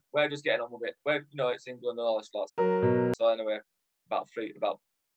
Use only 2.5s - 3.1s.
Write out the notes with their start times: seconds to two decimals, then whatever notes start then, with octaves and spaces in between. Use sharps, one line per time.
2.58 F#3 A#4
2.82 B2